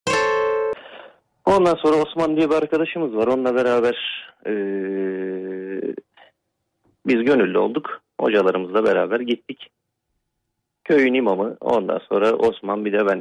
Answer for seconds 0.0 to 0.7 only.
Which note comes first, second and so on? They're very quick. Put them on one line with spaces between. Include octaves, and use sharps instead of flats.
C5 C#5 A4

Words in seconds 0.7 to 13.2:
Ondan sonra Osman diye bir arkadaşımız var. Onunla beraber e, biz gönüllü olduk. Hocalarımızla beraber gittik. Köyün imamı ondan sonra Osman bir de ben